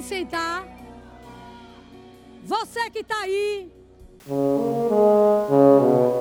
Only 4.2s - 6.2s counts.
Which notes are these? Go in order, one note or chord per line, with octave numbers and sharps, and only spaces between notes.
C#3
A#3
G#3
C#3
B2